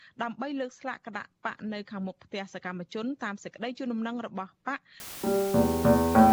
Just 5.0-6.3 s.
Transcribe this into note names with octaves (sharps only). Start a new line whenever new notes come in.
G3
E2
E2
A2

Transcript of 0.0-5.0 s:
ដើម្បីលើកស្លាកគណៈបកនៅខាងមុខផ្ទះសកម្មជនតាមសេចក្តីជូនដំណឹងរបស់បក